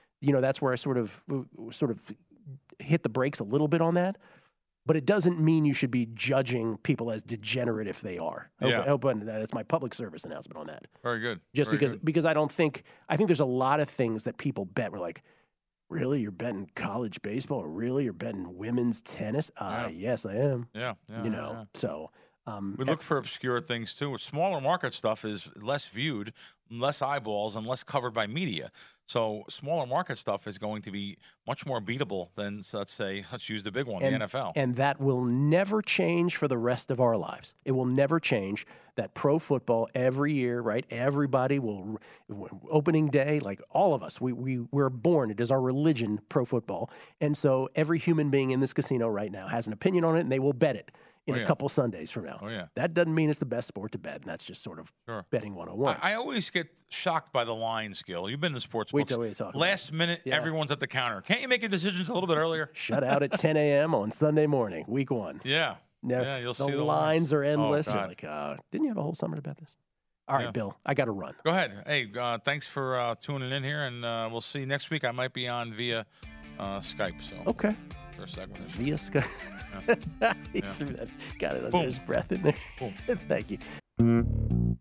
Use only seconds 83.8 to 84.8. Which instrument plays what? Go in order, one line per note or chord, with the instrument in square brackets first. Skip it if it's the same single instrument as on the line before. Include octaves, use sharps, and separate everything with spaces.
[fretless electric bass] A#2
D1
A#1